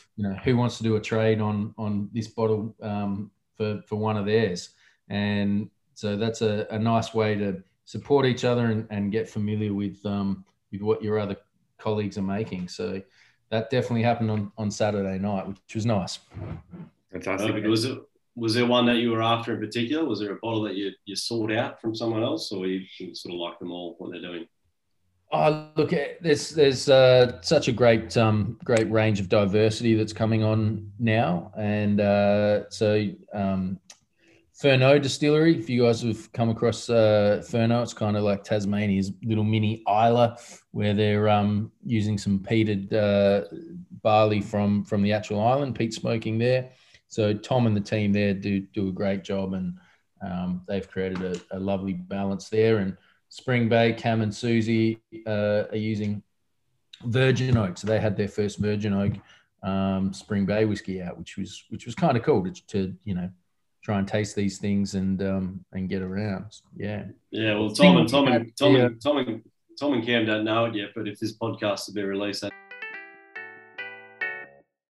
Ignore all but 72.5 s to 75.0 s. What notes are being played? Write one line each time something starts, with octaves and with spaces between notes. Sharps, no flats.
G3 G4
B4
A4
E4 G4
A2 F#4 A4
A2 G4 B4
C#2 F#4 A4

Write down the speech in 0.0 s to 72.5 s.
you know, who wants to do a trade on on this bottle um, for for one of theirs? And so that's a, a nice way to support each other and, and get familiar with um, with what your other colleagues are making. So that definitely happened on, on Saturday night, which was nice. Fantastic. Perfect. Was it was there one that you were after in particular? Was there a bottle that you, you sought out from someone else, or you sort of like them all what they're doing? Oh, look, there's there's uh, such a great um, great range of diversity that's coming on now, and uh, so um, Furneaux Distillery. If you guys have come across uh, Furneaux, it's kind of like Tasmania's little mini Islay, where they're um, using some peated uh, barley from from the actual island, peat smoking there. So Tom and the team there do do a great job, and um, they've created a, a, lovely balance there. And Spring Bay, Cam and Susie uh, are using Virgin Oak, so they had their first Virgin Oak um, Spring Bay whiskey out, which was which was kind of cool to, to, you know try and taste these things and um, and get around. Yeah. Yeah. Well, Tom and Tom and Tom and Tom and Tom and Cam don't know it yet, but if this podcast has been released, they